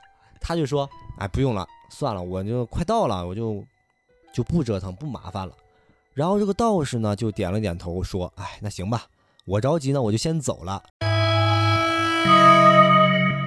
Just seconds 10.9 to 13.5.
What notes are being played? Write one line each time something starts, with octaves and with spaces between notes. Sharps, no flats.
G#2 E4 G#5
C#3 F#3 D#5 D#6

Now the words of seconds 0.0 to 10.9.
他就说：“哎，不用了，算了，我就快到了，我就就不折腾，不麻烦了。”然后这个道士呢就点了点头，说：“哎，那行吧，我着急呢，我就先走了。